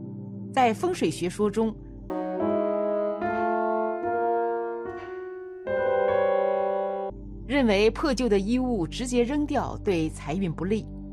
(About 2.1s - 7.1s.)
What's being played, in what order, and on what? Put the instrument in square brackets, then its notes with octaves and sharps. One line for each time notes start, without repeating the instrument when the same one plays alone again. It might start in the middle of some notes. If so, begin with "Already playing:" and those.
Already playing: [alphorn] F#3 [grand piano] D#4
[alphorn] G#3 [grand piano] E4
[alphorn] A3 [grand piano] F4
[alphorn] A#3 [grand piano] F4
[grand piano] F#4
[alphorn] G3 [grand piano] C5
[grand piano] B4
C5
C#5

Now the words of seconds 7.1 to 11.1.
认为破旧的衣物直接扔掉对财运不利。